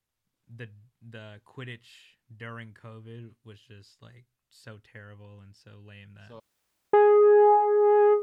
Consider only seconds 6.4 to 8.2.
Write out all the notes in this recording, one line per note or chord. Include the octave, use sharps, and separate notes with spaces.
G#4